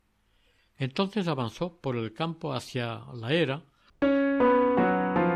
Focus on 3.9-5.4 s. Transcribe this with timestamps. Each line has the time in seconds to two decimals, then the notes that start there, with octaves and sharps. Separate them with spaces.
4.02 C#4 C#5
4.40 B3 B4
4.77 F#3 F#4
5.16 F3 F4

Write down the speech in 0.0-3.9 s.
Entonces avanzó por el campo hacia la era